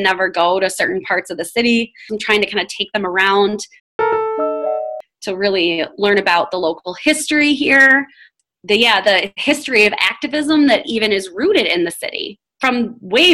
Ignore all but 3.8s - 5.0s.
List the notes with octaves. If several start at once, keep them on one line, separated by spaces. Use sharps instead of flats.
A4 A#4
A4
D4 D#5 E6
D5 D#5 F#5